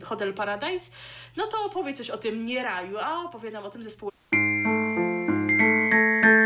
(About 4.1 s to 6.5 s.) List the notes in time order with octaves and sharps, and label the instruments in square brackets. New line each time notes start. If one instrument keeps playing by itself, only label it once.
[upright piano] G#2 [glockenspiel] C7 D7
[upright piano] A3
F3
G#2
[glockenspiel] C7
[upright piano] A3 [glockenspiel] B6 C#7
[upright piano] A3 [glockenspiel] G#6 A#6
[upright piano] A3 [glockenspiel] G6 A6